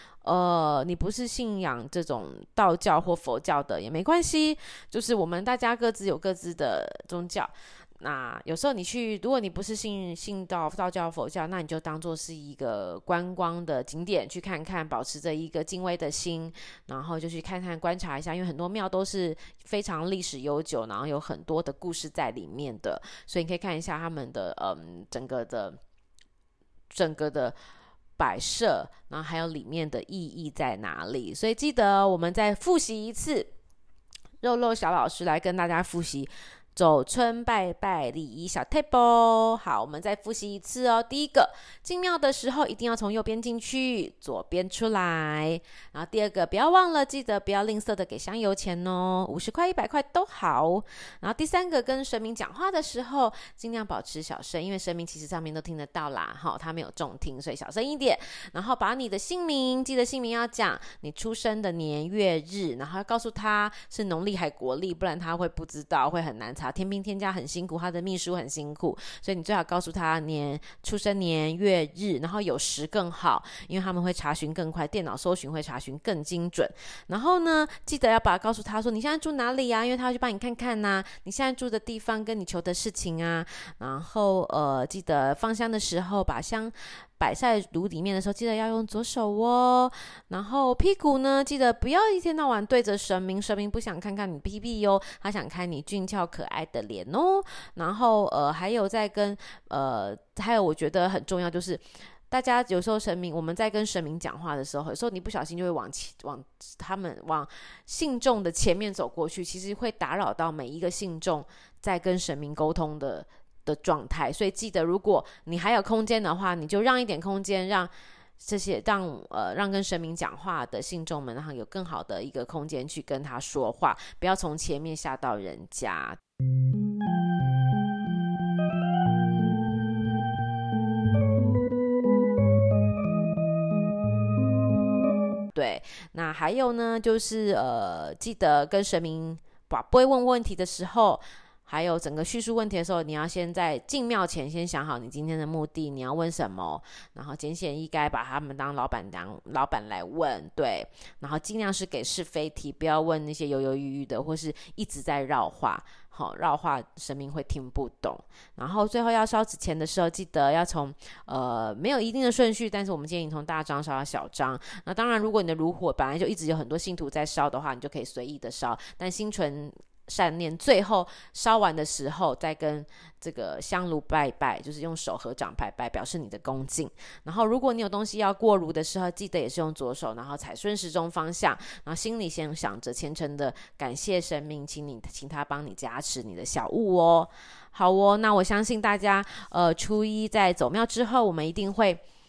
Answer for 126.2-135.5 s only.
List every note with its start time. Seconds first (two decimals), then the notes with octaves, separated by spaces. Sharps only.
126.40 C3
126.73 G#3
127.01 G#5
127.07 F3 G5
127.40 C3
127.72 G#3
128.07 F3
128.39 F3
128.58 D#5
128.70 F3 E5
128.82 F5
128.94 F#5
129.06 A#2 G5
129.39 A3
129.72 A#2
130.05 A#2
130.39 A#2
130.72 A3
131.05 G#2
131.14 D5
131.21 C#5
131.38 B3
131.55 B4
131.71 B3 B4
132.04 G#3 B4
132.38 G#2 C#5
132.71 G#3 D#5
132.97 D5
133.04 E3 D#5
133.37 E3 D#5
133.71 G#3
134.04 A2
134.37 C4
134.70 G#3
135.04 G#3 D5